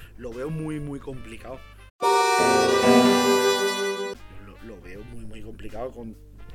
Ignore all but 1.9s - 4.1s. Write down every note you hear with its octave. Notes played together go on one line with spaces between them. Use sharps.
F#4 G4 A#4 D6
A#1 F2
B4
F#2 B2 A#3 B3
G3 D4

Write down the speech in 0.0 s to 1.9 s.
Lo veo muy, muy complicado.